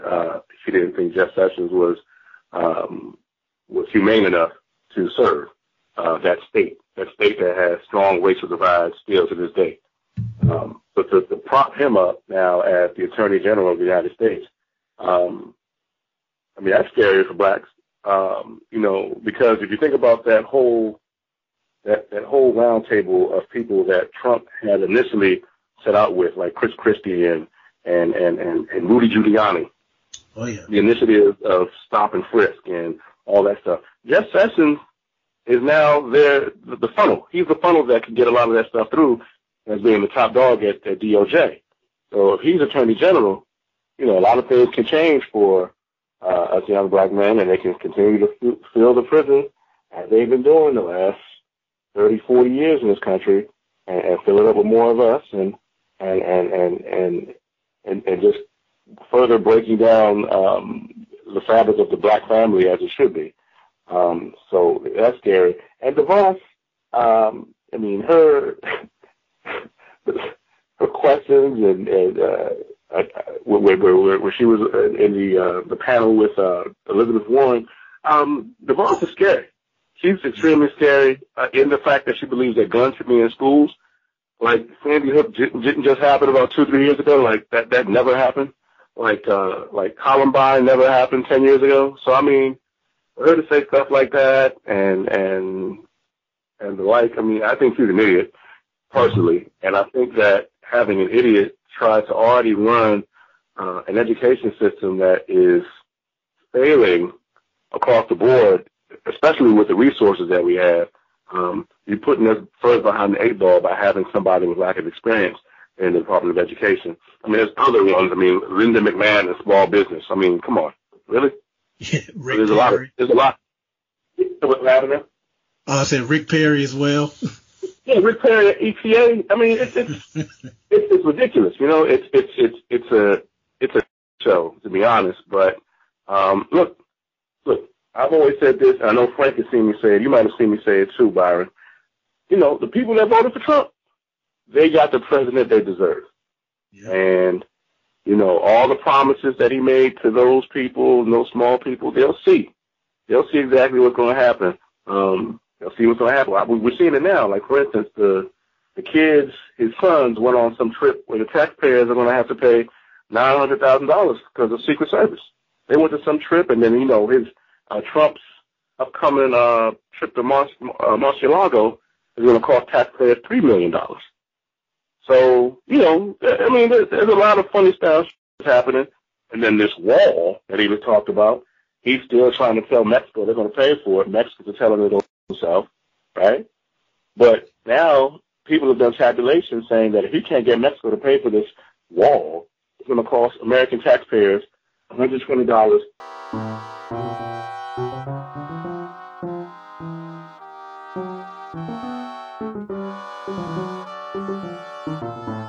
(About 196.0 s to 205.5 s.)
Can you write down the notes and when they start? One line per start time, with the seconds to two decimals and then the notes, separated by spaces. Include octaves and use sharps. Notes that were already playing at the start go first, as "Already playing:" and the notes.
Already playing: B3 E4 G4 A#4 C#5
196.33 A2
196.90 A#2 F#4 B4 E5 G5
196.98 B2
197.05 A#2
197.19 A#2
197.77 B2
197.92 C3
198.06 C#3 C4 D#4 F#4
198.35 D3
198.49 E3
198.64 F3
199.22 F3 G#3 C4 D#4
199.80 E3
200.38 A#3 D#4 G4
200.96 F#3
201.54 E3 F#4 A4 C#5 E5 G5
201.68 A#3
201.83 B3
202.41 A3
202.55 G#3
202.70 G3 G#3 C#4 F#4 B4 D5
203.27 G3
203.38 F3
203.47 E3
203.56 F#3
203.85 C#4 F#4 A4 D5
204.15 G3
204.28 G3
204.43 F3
204.87 D#3
205.01 A#2 G3 C4 F4 A4
205.16 A#2
205.27 A2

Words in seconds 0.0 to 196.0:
uh, she didn't think Jeff Sessions was um, was humane enough to serve uh, that state, that state that has strong racial divides still to this day. Um, but to, to prop him up now as the Attorney General of the United States, um, I mean, that's scary for blacks. Um, you know, because if you think about that whole that that whole roundtable of people that Trump had initially set out with, like Chris Christie and and and and, and Rudy Giuliani. Oh yeah. The initiative of stop and frisk and all that stuff. Jeff Sessions is now there, the, the funnel. He's the funnel that can get a lot of that stuff through as being the top dog at, at DOJ. So if he's Attorney General, you know, a lot of things can change for uh, us young black men, and they can continue to f- fill the prison as they've been doing the last 30, 40 years in this country, and, and fill it up with more of us, and and and and and and, and just further breaking down um, the fabric of the black family as it should be. Um, so that's scary. And DeVos, um, I mean, her her questions and, and uh, uh, where, where, where she was in the uh, the panel with uh, Elizabeth Warren, um, DeVos is scary. She's extremely scary uh, in the fact that she believes that guns should be in schools. Like Sandy Hook didn't just happen about two, three years ago. Like that, that never happened. Like, uh, like Columbine never happened 10 years ago. So, I mean, for her to say stuff like that and, and, and the like, I mean, I think she's an idiot personally. And I think that having an idiot try to already run uh, an education system that is failing across the board, especially with the resources that we have, um, you're putting us further behind the eight ball by having somebody with lack of experience in the Department of Education. I mean, there's other ones. I mean, Linda McMahon in small business. I mean, come on, really? Yeah, Rick there's Perry. a lot. Of, there's a lot. What's happening? Uh, I said Rick Perry as well. yeah, Rick Perry at EPA. I mean, it's it's, it's it's ridiculous. You know, it's it's it's it's a it's a show to be honest. But um, look, look, I've always said this. and I know Frank has seen me say it. You might have seen me say it too, Byron. You know, the people that voted for Trump, they got the president they deserve. Yeah. And, you know, all the promises that he made to those people, those small people, they'll see. They'll see exactly what's going to happen. Um, they'll see what's to happen. We're seeing it now. Like, for instance, the, the kids, his sons went on some trip where the taxpayers are to have to pay $900,000 because of Secret Service. They went to some trip and then, you know, his, uh, Trump's upcoming, uh, trip to Mar- uh, Mar-a-Lago is to cost taxpayers $3 million. So, you know, I mean, there's, there's a lot of funny stuff happening. And then this wall that he was talked about, he's still trying to tell Mexico they're going to pay for it. Mexico's telling it himself, right? But now people have done calculations saying that if he can't get Mexico to pay for this wall, it's going to cost American taxpayers $120